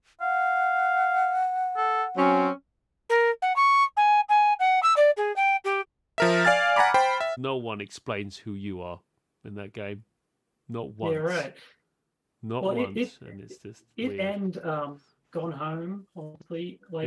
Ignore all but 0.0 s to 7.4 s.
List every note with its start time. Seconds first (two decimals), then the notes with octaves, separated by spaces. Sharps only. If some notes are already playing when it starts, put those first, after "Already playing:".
0.21 F5 F#5
1.77 A4
2.17 F#3 C4 C#4
3.09 A#4
3.42 F#5
3.56 C#6
3.96 G#5
4.29 G#5
4.59 F#5
4.83 E6
4.96 D5
5.17 G#4
5.36 G5
5.64 G4
6.18 F3 A#4 E5
6.45 D5 F5 G#5 F6 A6
6.76 F#5 G#5 A#5 B5 D6
6.94 C5 G5 B5
7.21 E5